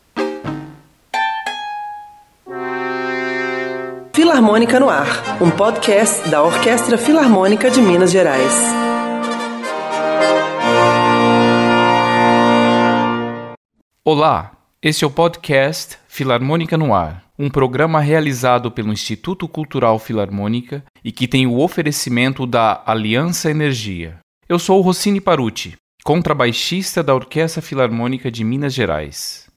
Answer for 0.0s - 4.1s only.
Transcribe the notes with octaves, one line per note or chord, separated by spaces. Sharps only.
A#3 D#4 G4 C5 G#5
A1 D3 C4 D#4
G5 A5
G#5
C3 C4 F#4